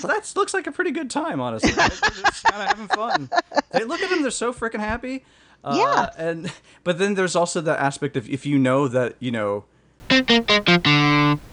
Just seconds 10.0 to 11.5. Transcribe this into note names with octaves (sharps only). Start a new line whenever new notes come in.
C4
A#3
G#3
F3
D3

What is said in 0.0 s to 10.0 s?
that looks like a pretty good time, honestly. They're just kind of having fun. They look at them; they're so freaking happy. Uh, Yeah. and but then there's also that aspect of if you know that you know,